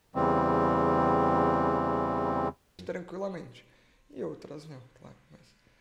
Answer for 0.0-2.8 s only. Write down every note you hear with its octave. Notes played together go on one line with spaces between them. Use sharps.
E2 C#3 E3 G3 C4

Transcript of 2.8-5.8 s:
Sim. tranquilamente. E outras não, claro. Mas,